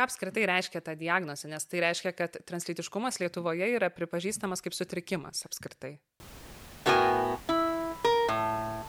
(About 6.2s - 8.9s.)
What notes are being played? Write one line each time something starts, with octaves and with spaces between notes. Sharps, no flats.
A2 B3 F#4 A#4 G5 G#5
E4
A#4
A2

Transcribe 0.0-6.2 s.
apskritai reiškia ta diagnozė, nes tai reiškia, kad translytiškumas Lietuvoje yra pripažįstamas kaip sutrikimas apskritai.